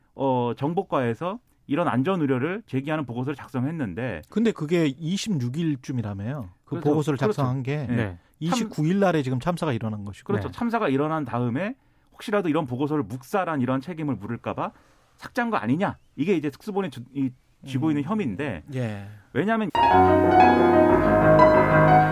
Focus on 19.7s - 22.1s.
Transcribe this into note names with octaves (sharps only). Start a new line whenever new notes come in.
A#5
G#5
F#2 F#5
D#4
F3
F#5
B3 G#5
F3
D#4
G#1
G#2
D#3
D#3 B5
G#1
D#3
F#5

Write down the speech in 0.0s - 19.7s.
어, 정보과에서 이런 안전 우려를 제기하는 보고서를 작성했는데. 근데 그게 26일쯤이라며요. 그 그렇죠. 보고서를 그렇죠. 작성한 그렇죠. 게. 네. 29일 날에 지금 참사가 일어난 것이고. 그렇죠. 네. 참사가 일어난 다음에 혹시라도 이런 보고서를 묵살한 이런 책임을 물을까 봐 삭제한 거 아니냐. 이게 이제 특수본이 쥐고 있는 음. 혐의인데 예. 왜냐하면